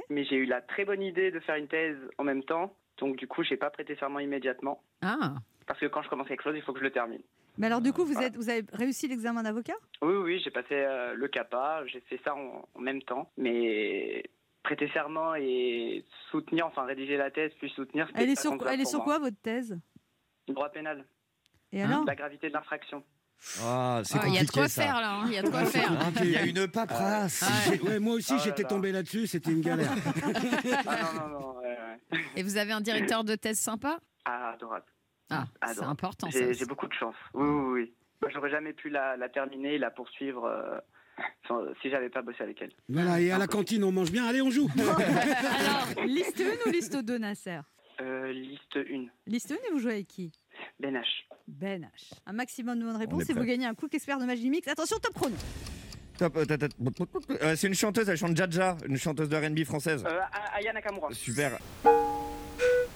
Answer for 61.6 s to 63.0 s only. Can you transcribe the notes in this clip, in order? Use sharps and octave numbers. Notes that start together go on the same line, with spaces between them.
D4 A#4 G#5
B4